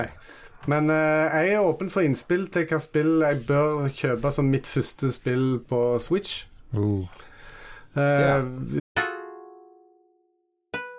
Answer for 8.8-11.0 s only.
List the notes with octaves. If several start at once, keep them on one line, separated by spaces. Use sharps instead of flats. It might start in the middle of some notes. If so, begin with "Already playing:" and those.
F4 F#4 G#4 A4
B4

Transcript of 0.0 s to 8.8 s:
det. Men uh, jeg er åpen for innspill til hva spill jeg bør kjøpe som mitt første spill på Switch. Eh,